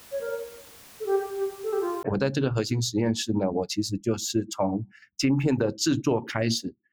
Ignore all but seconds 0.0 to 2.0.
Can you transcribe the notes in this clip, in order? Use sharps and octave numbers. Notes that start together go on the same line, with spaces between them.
C#5
A#4
A4
G4
G4
A4
G4
F4